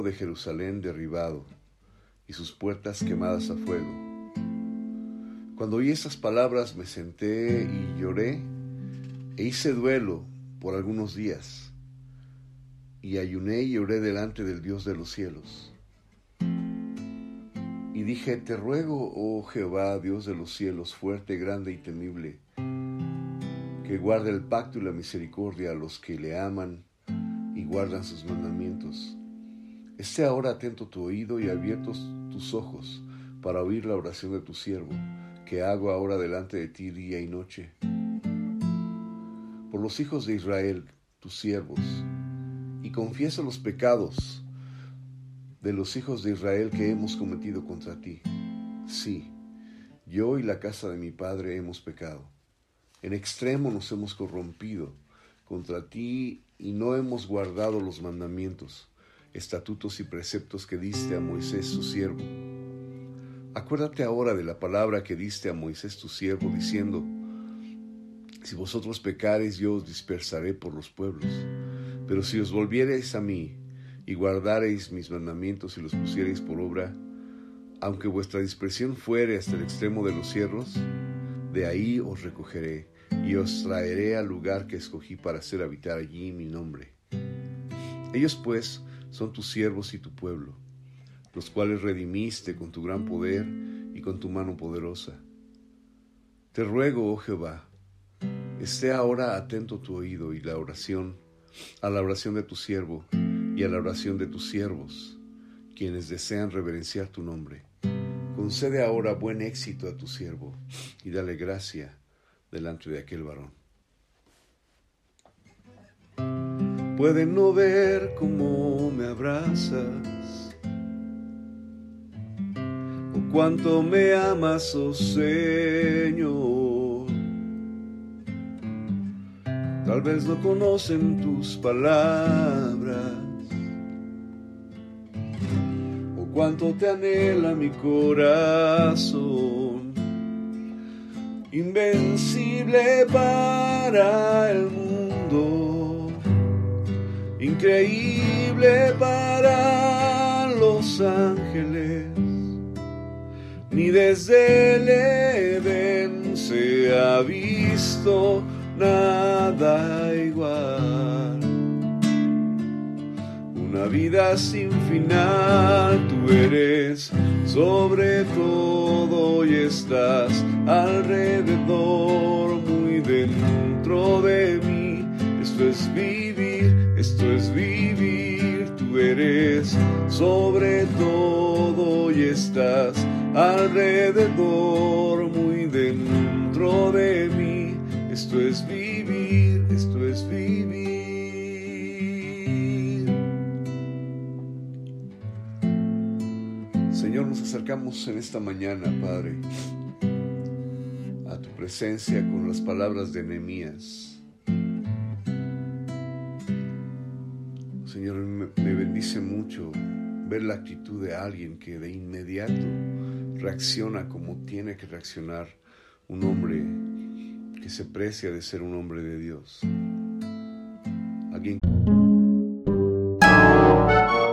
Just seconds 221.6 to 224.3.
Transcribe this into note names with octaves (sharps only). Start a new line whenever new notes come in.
F2 A#2
G#3 C#4
G2 G3
A1 F#2 D3 D#3 F#3 E5 G#5
A4 F#5
A#2 C#6